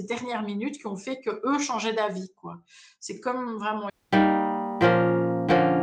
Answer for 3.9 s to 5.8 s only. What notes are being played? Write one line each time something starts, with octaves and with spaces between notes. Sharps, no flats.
G3 A#3 D#4
A#2 F3 A#3 C#4
D3 F3 A#3 C#4